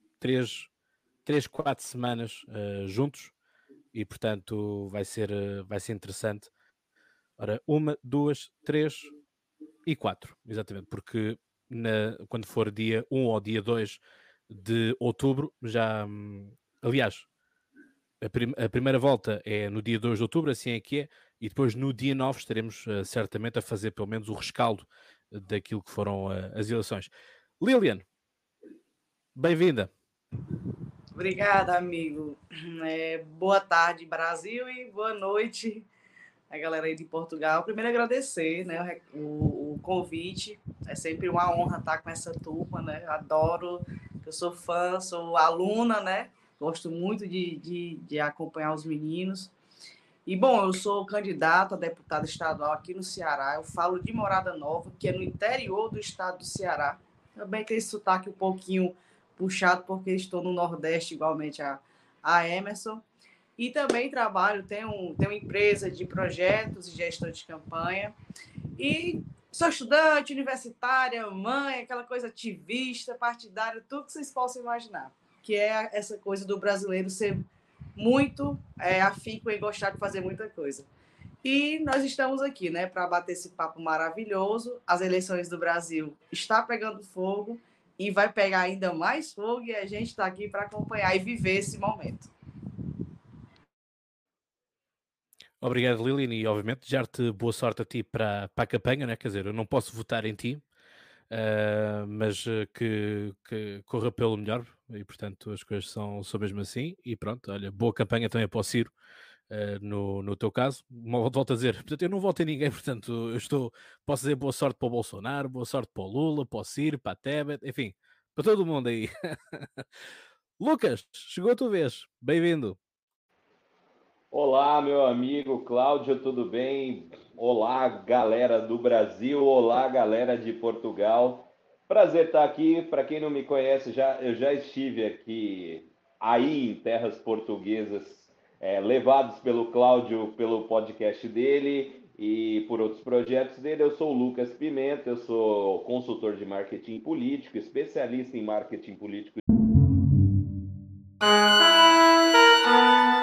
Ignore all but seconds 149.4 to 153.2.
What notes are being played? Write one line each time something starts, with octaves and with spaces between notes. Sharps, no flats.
A3
F#2 C#3 C4 C#4
G2
G#3 F#6
E4
A#4
B3 A5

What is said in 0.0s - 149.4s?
Três, três, quatro semanas uh, juntos e portanto vai ser, uh, vai ser interessante. Ora, uma, duas, três e quatro, exatamente, porque na, quando for dia 1 ou dia 2 de outubro, já hum, aliás, a, prim a, primeira volta é no dia 2 de outubro, assim é que é, e depois no dia 9 estaremos uh, certamente a fazer pelo menos o rescaldo daquilo que foram as eleições. Lilian, bem-vinda. Obrigada, amigo. É, boa tarde, Brasil, e boa noite a galera aí de Portugal. Primeiro, agradecer né, o, o, convite. É sempre uma honra estar com essa turma, né? Adoro, eu sou fã, sou aluna, né? Gosto muito de, de, de acompanhar os meninos. E, bom, eu sou candidato a deputado estadual aqui no Ceará. Eu falo de Morada Nova, que é no interior do estado do Ceará. Também tem esse sotaque um pouquinho puxado porque estou no Nordeste igualmente a, a Emerson. E também trabalho, tenho, tenho empresa de projetos e gestão de campanha. E sou estudante, universitária, mãe, aquela coisa ativista, partidária, tudo que vocês possam imaginar. Que é essa coisa do brasileiro ser muito é, afíncua e gostar de fazer muita coisa. E nós estamos aqui, né, para bater esse papo maravilhoso. As eleições do Brasil está pegando fogo e vai pegar ainda mais fogo e a gente está aqui para acompanhar e viver esse momento. Obrigado, Lilian, e obviamente desejar-te boa sorte a ti para, para a campanha, né? quer dizer, eu não posso votar em ti, uh, mas eh, que, que corra pelo melhor, e portanto as coisas são, são mesmo assim, e pronto, olha, boa campanha também para o Ciro, uh, no, no teu caso. Volto a dizer, portanto, eu não voto em ninguém, portanto, eu estou, posso dizer boa sorte para o Bolsonaro, boa sorte para o Lula, para o Ciro, para a Tebet, enfim, para todo mundo aí. Lucas, chegou a tua vez, bem-vindo. Olá, meu amigo Cláudio, tudo bem? Olá, galera do Brasil, olá, galera de Portugal. Prazer estar aqui. Para quem não me conhece, já, eu já estive aqui aí em terras portuguesas é, levados pelo Cláudio, pelo podcast dele e por outros projetos dele. Eu sou o Lucas Pimenta, eu sou consultor de marketing político, especialista em marketing político